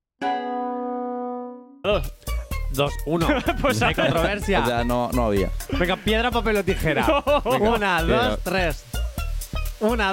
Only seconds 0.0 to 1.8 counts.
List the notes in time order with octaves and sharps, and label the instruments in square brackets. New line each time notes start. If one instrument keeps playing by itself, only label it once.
[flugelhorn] B3 [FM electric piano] C#4 [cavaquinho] G#4 F#5 B5